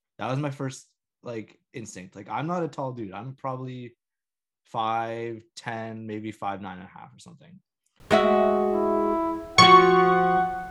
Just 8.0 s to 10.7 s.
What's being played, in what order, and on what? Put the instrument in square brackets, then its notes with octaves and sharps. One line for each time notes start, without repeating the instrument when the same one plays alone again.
[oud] G#3 F#4 E5
[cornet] E4
[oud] F3 F#4 [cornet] F#5 [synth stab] C#6